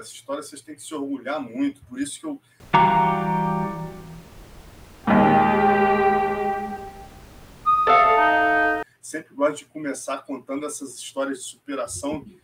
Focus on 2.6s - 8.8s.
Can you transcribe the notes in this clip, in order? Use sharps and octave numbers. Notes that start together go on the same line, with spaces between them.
E3 G3 F#4 G4 F5 A#5
D#2 A#2 G#3 G4
D#6
A4 E5 F5
D#4